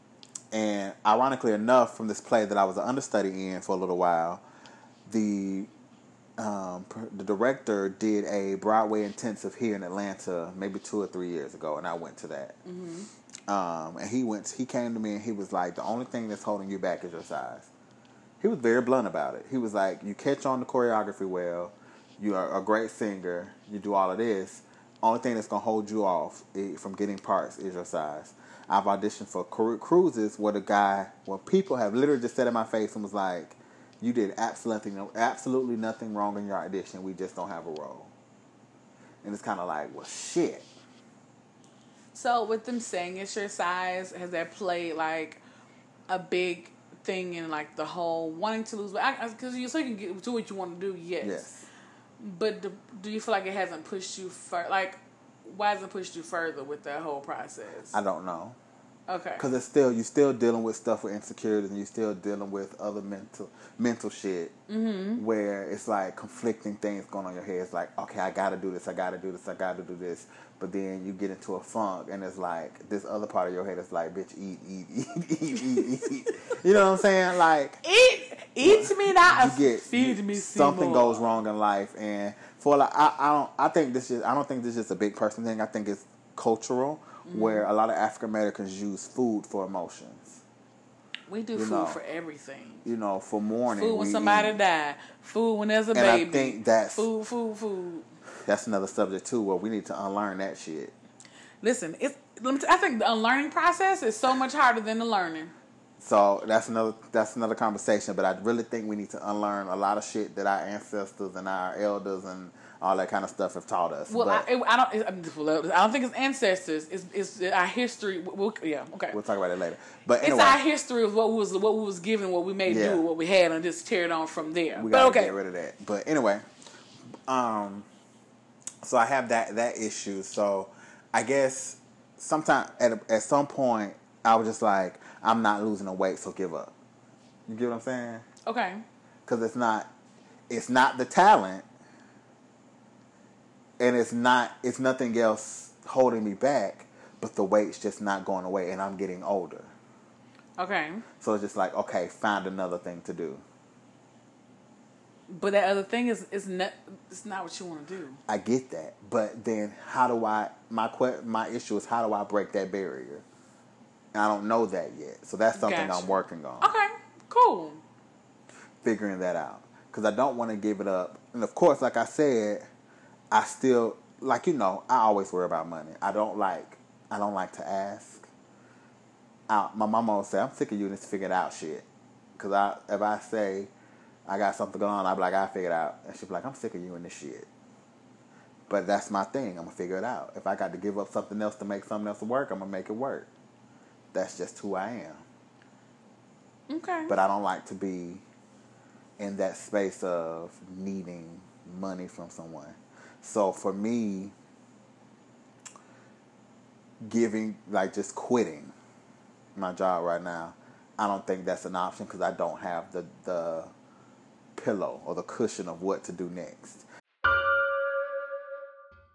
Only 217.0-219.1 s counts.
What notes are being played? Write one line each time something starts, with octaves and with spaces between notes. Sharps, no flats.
C#5 D6 F6 F#6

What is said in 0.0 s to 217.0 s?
and ironically enough, from this play that I was an understudy in for a little while, the um, the director did a Broadway intensive here in Atlanta maybe two or three years ago, and I went to that. Um, and he went. He came to me and he was like, "The only thing that's holding you back is your size." He was very blunt about it. He was like, "You catch on the choreography well. You are a great singer. You do all of this. Only thing that's gonna hold you off eh, from getting parts is your size." I've auditioned for cru- cruises where the guy, where people have literally just said in my face and was like, "You did absolutely no, absolutely nothing wrong in your audition. We just don't have a role." And it's kind of like, well, shit. So with them saying it's your size, has that played like a big thing in like the whole wanting to lose? But because you so you can get do what you want to do, yes. Yes. But do, do you feel like it hasn't pushed you fur like? Why hasn't it pushed you further with that whole process? I don't know. Okay. Because it's still you're still dealing with stuff with insecurities, and you're still dealing with other mental mental shit. Mm-hmm. Where it's like conflicting things going on in your head. It's like, okay, I got to do this, I got to do this, I got to do this. But then you get into a funk, and it's like this other part of your head is like, bitch, eat, eat, eat, eat, eat, eat. You know what I'm saying? Like Eat, eat me not. you get feed me. something goes wrong in life, and for like I, I don't I think this is I don't think this is just a big person thing. I think it's cultural, Mm-hmm. where a lot of African Americans use food for emotions. We do you food know. for everything. You know, for mourning, Food when somebody eat. die. Food when there's a And I baby. think that's- food, food, food. that's another subject too, where we need to unlearn that shit. Listen, it's. let me t- I think the unlearning process is so much harder than the learning. So that's another that's another conversation. But I really think we need to unlearn a lot of shit that our ancestors and our elders and all that kind of stuff have taught us. Well, I, I don't. I don't think it's ancestors. It's, it's our history. We'll, yeah, okay. we'll talk about it later. But anyway. it's our history of what was what we was given, what we made Yeah. do, what we had, and just tear it on from there. we but okay, get rid of that. But anyway, um, so I have that that issue. So I guess sometime at at some point I was just like, I'm not losing the weight, so give up. You get what I'm saying? okay, Because it's not it's not the talent, and it's not it's nothing else holding me back, but the weight's just not going away, and I'm getting older. okay. So it's just like, okay, find another thing to do. But that other thing is is not. It's not what you want to do. I get that, but then how do I? My que- my issue is how do I break that barrier? I don't know that yet, so that's something Gotcha. I'm working on, Okay, cool. figuring that out. Because I don't want to give it up, and of course, like I said, I still like you know I always worry about money. I don't like I don't like to ask. I, my mama will say I'm sick of you and this figured out shit. Because I if I say I got something going on, I'll be like I figured out, and she'll be like I'm sick of you and this shit. But that's my thing. I'm gonna figure it out. If I got to give up something else to make something else work, I'm gonna make it work. That's just who I am. Okay. But I don't like to be in that space of needing money from someone. So for me, giving like just quitting my job right now, I don't think that's an option because I don't have the the pillow or the cushion of what to do next.